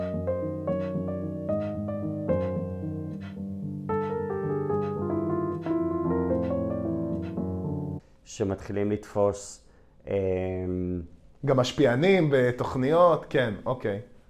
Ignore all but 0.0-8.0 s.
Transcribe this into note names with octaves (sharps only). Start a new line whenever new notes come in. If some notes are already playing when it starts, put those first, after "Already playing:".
Already playing: F#2 D#5
F#2
C5
D#3
F#2 C#5
F#2
D5
D#3
G#2 D#5
G#2
D5
D#3
F#2 C5
F#2
D#3
G2
G2
D3
G2 A4
A#4
G2
G4
D3
G#4
G2 G#4
G2
F4
E4
D#3
F4
E3
E4
F4
F2
F4
F2
A#4
A2 C5
C#5
A2
D5
E3
F#2
F#2
D3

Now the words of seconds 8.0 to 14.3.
שמתחילים לתפוס. Um, גם משפיענים בתוכניות, כן, אוקיי.